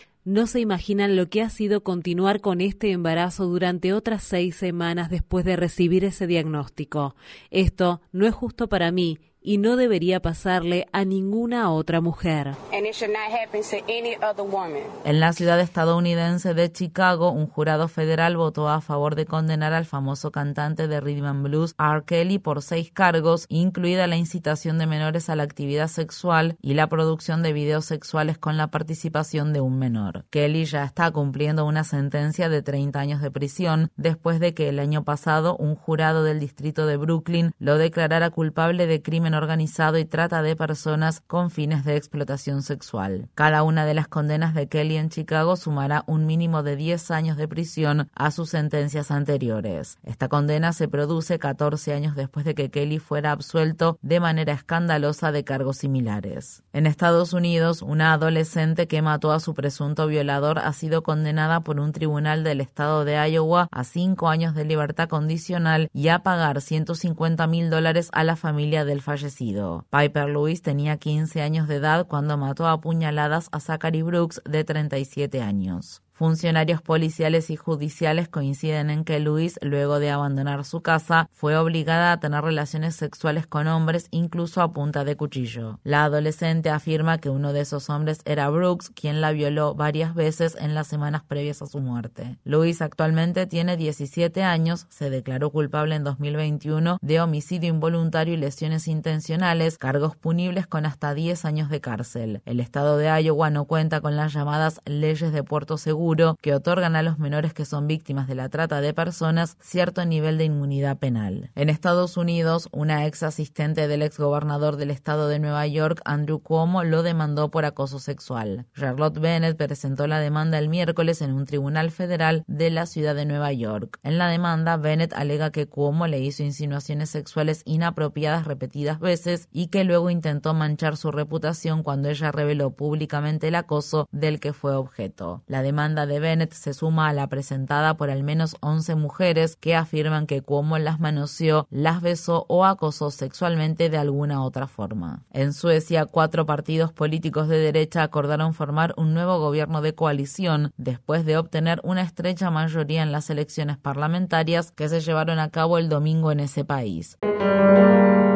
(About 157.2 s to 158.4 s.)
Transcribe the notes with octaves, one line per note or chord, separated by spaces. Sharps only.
G#3
G3
G3
G#3
G3 A#3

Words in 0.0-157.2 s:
No se imaginan lo que ha sido continuar con este embarazo durante otras seis semanas después de recibir ese diagnóstico. Esto no es justo para mí y no debería pasarle a ninguna otra mujer. En la ciudad estadounidense de Chicago, un jurado federal votó a favor de condenar al famoso cantante de rhythm and blues R. Kelly por seis cargos, incluida la incitación de menores a la actividad sexual y la producción de videos sexuales con la participación de un menor. Kelly ya está cumpliendo una sentencia de 30 años de prisión después de que el año pasado un jurado del distrito de Brooklyn lo declarara culpable de crimen organizado y trata de personas con fines de explotación sexual. Cada una de las condenas de Kelly en Chicago sumará un mínimo de 10 años de prisión a sus sentencias anteriores. Esta condena se produce 14 años después de que Kelly fuera absuelto de manera escandalosa de cargos similares. En Estados Unidos, una adolescente que mató a su presunto violador ha sido condenada por un tribunal del estado de Iowa a cinco años de libertad condicional y a pagar 150 mil dólares a la familia del fallecido Piper Lewis tenía 15 años de edad cuando mató a puñaladas a Zachary Brooks de 37 años. Funcionarios policiales y judiciales coinciden en que Luis, luego de abandonar su casa, fue obligada a tener relaciones sexuales con hombres, incluso a punta de cuchillo. La adolescente afirma que uno de esos hombres era Brooks, quien la violó varias veces en las semanas previas a su muerte. Luis actualmente tiene 17 años, se declaró culpable en 2021 de homicidio involuntario y lesiones intencionales, cargos punibles con hasta 10 años de cárcel. El estado de Iowa no cuenta con las llamadas leyes de puerto seguro que otorgan a los menores que son víctimas de la trata de personas cierto nivel de inmunidad penal. En Estados Unidos, una ex asistente del ex gobernador del estado de Nueva York, Andrew Cuomo, lo demandó por acoso sexual. Charlotte Bennett presentó la demanda el miércoles en un tribunal federal de la ciudad de Nueva York. En la demanda, Bennett alega que Cuomo le hizo insinuaciones sexuales inapropiadas repetidas veces y que luego intentó manchar su reputación cuando ella reveló públicamente el acoso del que fue objeto. La demanda de Bennett se suma a la presentada por al menos 11 mujeres que afirman que Cuomo las manoseó, las besó o acosó sexualmente de alguna otra forma. En Suecia, cuatro partidos políticos de derecha acordaron formar un nuevo gobierno de coalición después de obtener una estrecha mayoría en las elecciones parlamentarias que se llevaron a cabo el domingo en ese país.